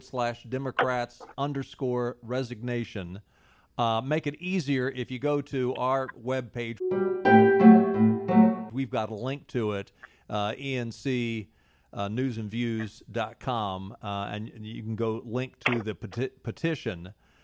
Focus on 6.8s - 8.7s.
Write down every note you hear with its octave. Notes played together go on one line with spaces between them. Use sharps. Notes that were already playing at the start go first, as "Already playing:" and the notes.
Already playing: F#4
G3
A2 G4 G5
F#3 A3
A2
F#3 A3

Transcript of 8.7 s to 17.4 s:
We've got a link to it, uh, ENC uh, newsandviews.com, uh, and you can go link to the peti- petition.